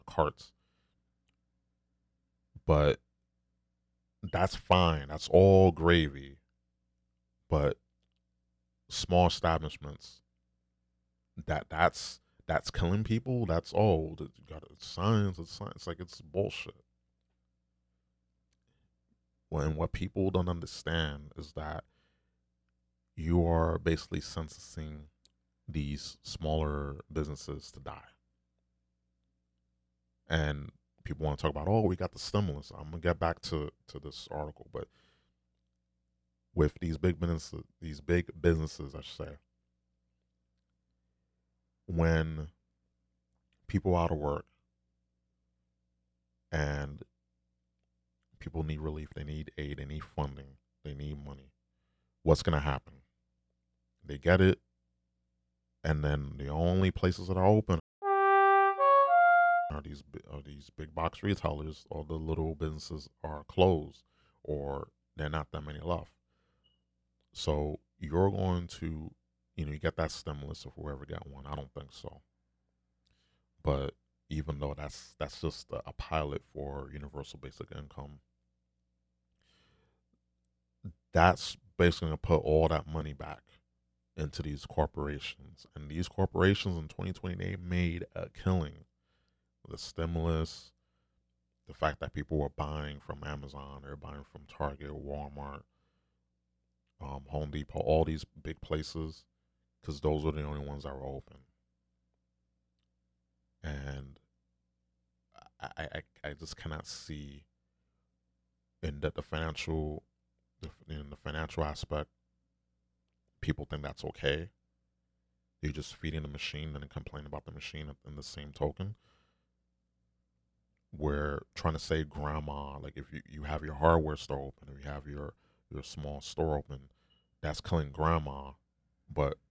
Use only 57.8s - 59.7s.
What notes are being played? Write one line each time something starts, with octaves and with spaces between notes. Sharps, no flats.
G4
C#5
F5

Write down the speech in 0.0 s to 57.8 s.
carts. But that's fine. That's all gravy. But small establishments that that's that's killing people. That's all. You got it's science. It's science. Like it's bullshit. When what people don't understand is that you are basically sentencing these smaller businesses to die. and people want to talk about, oh, we got the stimulus. I'm gonna get back to to this article, but with these big businesses, these big businesses, I should say, when people out of work and people need relief, they need aid, they need funding, they need money. What's gonna happen? They get it, and then the only places that are open